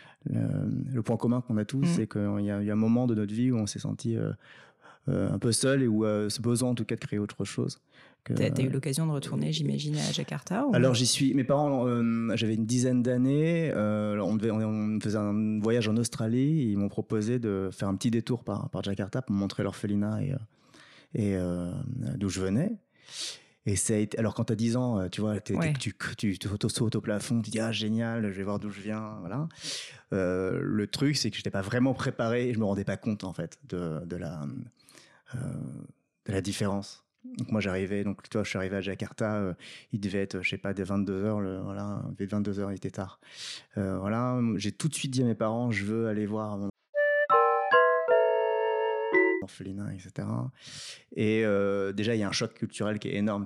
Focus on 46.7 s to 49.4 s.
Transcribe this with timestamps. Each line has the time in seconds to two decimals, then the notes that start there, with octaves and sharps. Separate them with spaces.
46.94 D5
47.30 A#4 D5 G5 G#5 C6 E6
47.71 B4 E5 C6 G#6
48.08 A4 B4 C#5 E5 A#5
49.12 E4 F#4 B6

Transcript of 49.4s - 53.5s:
orphelinat, etc. Et euh, déjà il y a un choc culturel qui est énorme.